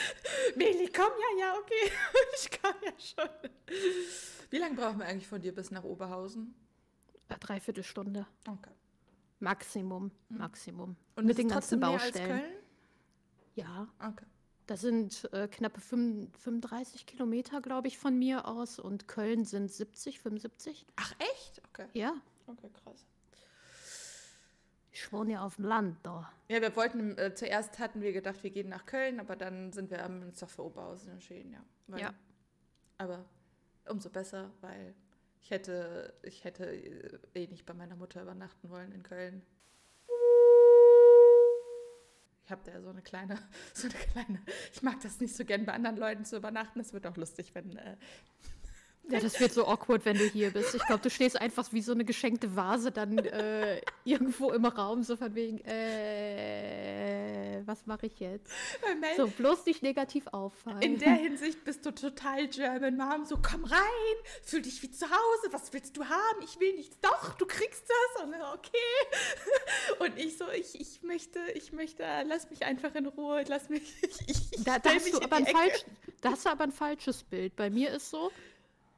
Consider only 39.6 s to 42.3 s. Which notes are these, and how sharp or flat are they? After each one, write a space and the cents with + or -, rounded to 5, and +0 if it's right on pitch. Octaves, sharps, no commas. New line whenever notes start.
A#4 +45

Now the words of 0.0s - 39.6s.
Meli, komm, ja, ja, okay. Ich kann ja schon. Wie lange brauchen wir eigentlich von dir bis nach Oberhausen? Dreiviertel Stunde. Okay. Maximum. Maximum. Mhm. Und mit den ganzen Baustellen. Köln? Ja, Okay. das sind äh, knappe fünf- 35 Kilometer, glaube ich, von mir aus. Und Köln sind 70, 75. Ach, echt? Okay. Ja, Okay, krass. ich wohne ja auf dem Land da. Ja, wir wollten, äh, zuerst hatten wir gedacht, wir gehen nach Köln, aber dann sind wir haben uns doch für Oberhausen entschieden, ja. Weil, Ja. Aber umso besser, weil ich hätte, ich hätte äh, eh nicht bei meiner Mutter übernachten wollen in Köln.